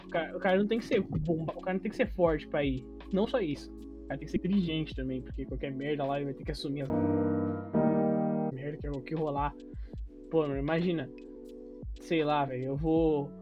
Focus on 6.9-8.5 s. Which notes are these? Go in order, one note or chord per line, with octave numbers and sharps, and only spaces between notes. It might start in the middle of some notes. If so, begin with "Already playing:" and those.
Already playing: G2 E3 A#3 D#4 A#4
D#3 G3 A#3 D#4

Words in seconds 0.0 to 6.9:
O cara, o cara não tem que ser bomba, o cara não tem que ser forte pra ir. Não só isso. Tem que ser inteligente também, porque qualquer merda lá ele vai ter que assumir as